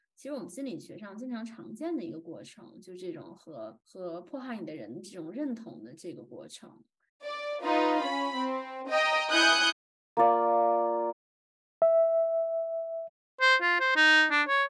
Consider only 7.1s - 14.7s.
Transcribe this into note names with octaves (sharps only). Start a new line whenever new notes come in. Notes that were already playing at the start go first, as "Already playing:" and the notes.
D5
D#4 F4 B4
C#4 B5
C4
D#5 G5 A#5
E4 G#5 D#6 F#6 G6 C#7
A#3 F4 D5
E5
C5
F4
C5
D#4
D4
C#5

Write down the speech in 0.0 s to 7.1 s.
其实我们心理学上经常常见的一个过程，就这种和和迫害你的人这种认同的这个过程，